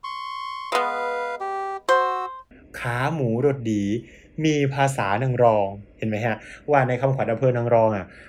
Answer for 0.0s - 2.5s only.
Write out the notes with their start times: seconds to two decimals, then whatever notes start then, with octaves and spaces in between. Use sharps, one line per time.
0.04 C6 C#6
0.72 G#3 B3 B4 F5
1.40 G4
1.89 F#4 C5 E6